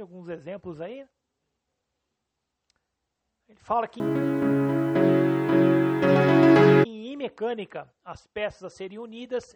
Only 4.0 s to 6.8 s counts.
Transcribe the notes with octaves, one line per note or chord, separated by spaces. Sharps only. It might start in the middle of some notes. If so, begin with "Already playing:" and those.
Already playing: C#3 G#3 E4
C#4
C#3 G#3 C#4
E4
C#3 F#3 E4
C#3 F#3 E4
C#3 F#3 C#4
C#4 F#4
E4
E4
C#3 F#3 E4 G#4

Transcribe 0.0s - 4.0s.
alguns exemplos aí. Ele fala que